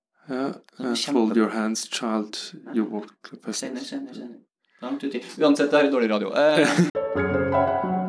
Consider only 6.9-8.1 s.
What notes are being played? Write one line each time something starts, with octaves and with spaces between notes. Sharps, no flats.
A4 C#5
F#2 G#4 F6 G#6 C#7
C#3 G#4 C5
C#5 E5 F#5 G5 B5
F#5
F#3